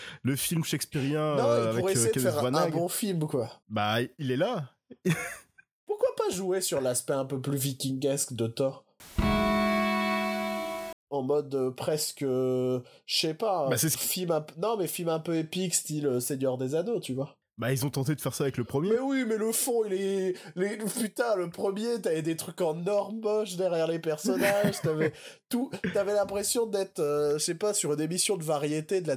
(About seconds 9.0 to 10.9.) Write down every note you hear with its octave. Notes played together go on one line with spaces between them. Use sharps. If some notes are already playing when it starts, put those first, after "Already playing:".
G#3 D#4 E4 F#4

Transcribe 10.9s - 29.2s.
En mode euh, presque, euh, je sais pas, Bah, c'est ce film un non mais film un peu épique, style euh, Seigneur des Anneaux, tu vois. Bah, ils ont tenté de faire ça avec le premier. Mais oui, mais le fond, il est, les, putain, le premier, t'avais des trucs en or moche derrière les personnages, t'avais tout, t'avais l'impression d'être, euh, je sais pas, sur une émission de variété de la